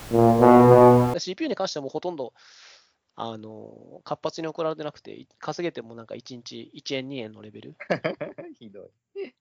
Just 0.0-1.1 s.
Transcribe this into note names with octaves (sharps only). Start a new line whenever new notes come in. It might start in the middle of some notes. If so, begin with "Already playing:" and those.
A#2
B2
B2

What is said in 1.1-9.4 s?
CPU に関してはもうほとんど、あの、活発に行われてなくて、稼げてもなんか1日1円、2円のレベル。ひどい。